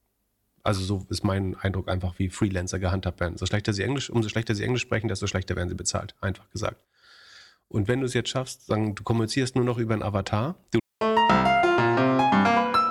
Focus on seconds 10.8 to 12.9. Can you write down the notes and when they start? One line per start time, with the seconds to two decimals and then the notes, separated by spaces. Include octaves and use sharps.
11.01 A3
11.17 A#5
11.30 C2
11.45 F5
11.63 F4
11.78 A#2
11.97 C3
12.19 G#5
12.32 G2
12.45 A#3
12.57 B4
12.74 E6